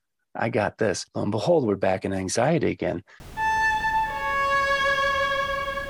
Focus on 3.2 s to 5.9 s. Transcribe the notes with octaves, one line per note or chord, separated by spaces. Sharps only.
A5
C#5